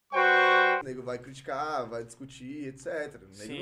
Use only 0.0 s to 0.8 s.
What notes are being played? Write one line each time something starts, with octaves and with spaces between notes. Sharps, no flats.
G3 F#4 B4 C5 G5 C#6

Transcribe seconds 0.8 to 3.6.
O nego vai criticar, vai discutir, etc. O nego Sim.